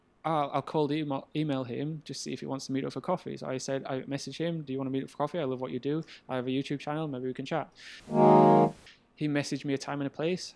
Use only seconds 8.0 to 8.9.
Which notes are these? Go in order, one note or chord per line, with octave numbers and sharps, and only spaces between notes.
D#3 F#3 G#3 A#3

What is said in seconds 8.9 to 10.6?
He messaged me a time and a place.